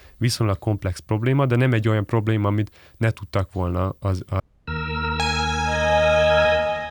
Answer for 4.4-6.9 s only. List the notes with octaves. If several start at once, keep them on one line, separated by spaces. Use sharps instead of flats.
D#2 A#4 E6
G#5
D#5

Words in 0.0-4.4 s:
viszonylag komplex probléma, de nem nem egy olyan probléma, amit ne tudtak volna az, a